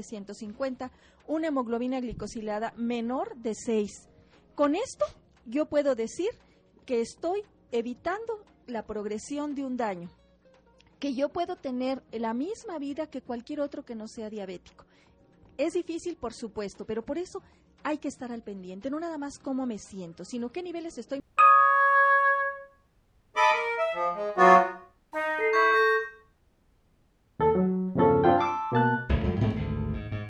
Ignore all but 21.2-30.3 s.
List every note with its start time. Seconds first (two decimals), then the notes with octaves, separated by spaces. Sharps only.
21.39 C#5 D#6
23.36 A4 D#5 B5 D6
23.53 A#4
23.78 E5
23.93 F3
24.15 G#3
24.37 F#3 B3 F4 F#4
25.13 D#4 A#5
25.39 A4 C7
25.53 E4 C#6 G6
25.74 A4 A#6
27.39 D#2 A4
27.55 F#3
27.95 E2 G2 C#3 F3 C#4 A4
28.24 G2 C4 D4 F4 G5
28.38 A5 C6 D6 E6
28.72 B2 A#3 A5 F#6
29.09 A1 D2 G2 C#3
29.24 F2 G3 G#3
29.41 G#2 G#3 A3 C4
29.54 G#1 D2 D3
29.93 G#2
30.12 G#2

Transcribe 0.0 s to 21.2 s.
150, una hemoglobina glicosilada menor de 6. Con esto yo puedo decir que estoy evitando la progresión de un daño, que yo puedo tener la misma vida que cualquier otro que no sea diabético. Es difícil, por supuesto, pero por eso hay que estar al pendiente, no nada más cómo me siento, sino qué niveles estoy